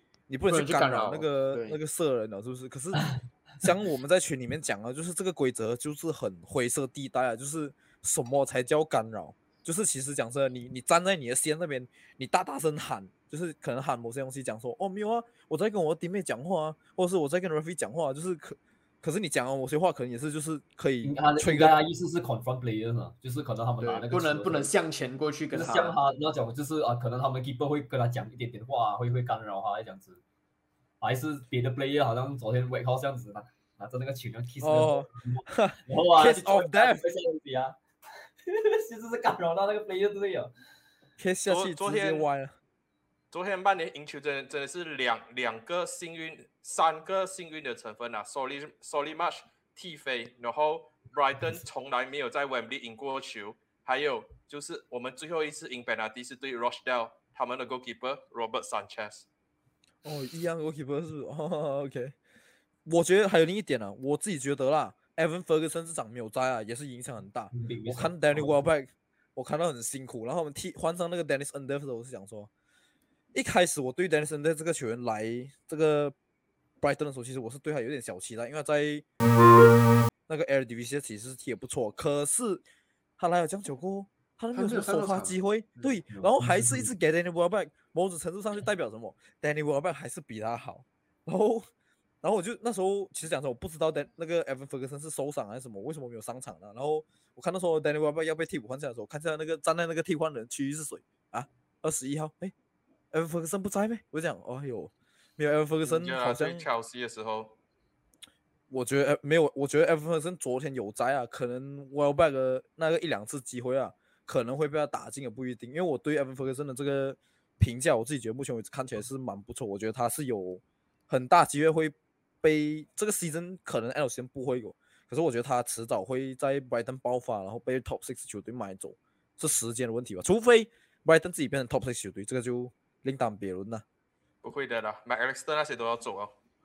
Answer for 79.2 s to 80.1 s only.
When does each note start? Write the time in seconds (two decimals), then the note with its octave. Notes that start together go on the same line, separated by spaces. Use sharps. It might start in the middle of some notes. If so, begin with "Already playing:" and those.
Already playing: A#2
79.37 F4
79.58 A#4